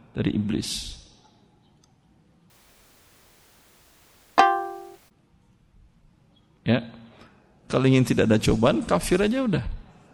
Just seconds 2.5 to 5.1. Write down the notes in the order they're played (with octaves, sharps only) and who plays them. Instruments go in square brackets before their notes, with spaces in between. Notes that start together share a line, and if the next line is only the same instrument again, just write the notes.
[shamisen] F4 G4